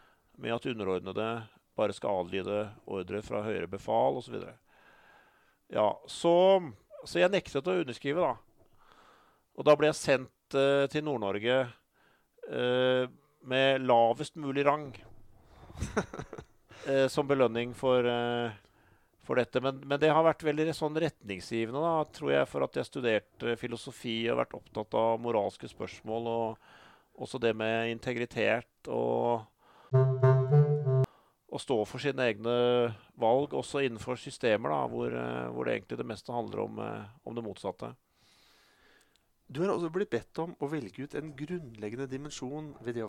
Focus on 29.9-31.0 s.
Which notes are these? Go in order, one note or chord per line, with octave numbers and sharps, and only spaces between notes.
C3
C3
D3
C3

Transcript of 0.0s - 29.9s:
med at underordnede bare skal adlyde ordre fra høyere befal osv. Ja, så, så jeg nektet å underskrive, da. Og da ble jeg sendt uh, til Nord-Norge uh, med lavest mulig rang. uh, som belønning for, for dette. Men, men, det har vært veldig sånn retningsgivende, da, tror jeg, for at jeg studerte filosofi og vært opptatt av moralske spørsmål. Og også det med integritet og